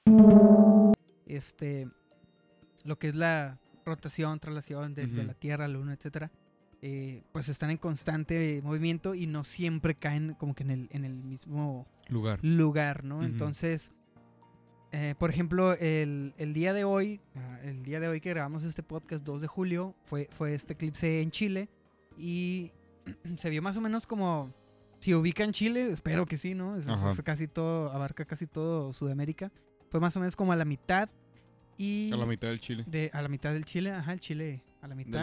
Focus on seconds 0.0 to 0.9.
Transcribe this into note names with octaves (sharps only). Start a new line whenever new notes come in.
A3
G#3
G3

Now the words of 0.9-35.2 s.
este, lo que es la rotación, traslación de, de Ujú. la Tierra, Luna, etcétera, eh, pues están en constante movimiento y no siempre caen como que en el, en el mismo Lugar. lugar, ¿no? Entonces, eh, por ejemplo, el, el día de hoy, ah, el día de hoy que grabamos este podcast, 2 de julio, fue, fue este eclipse en Chile y se vio más o menos como, si ubican Chile, espero que sí, ¿no? Es, es casi todo, abarca casi todo Sudamérica. Fue más o menos como a la mitad y... A la mitad del Chile. de, a la mitad del Chile, ajá, el Chile a la De mitad.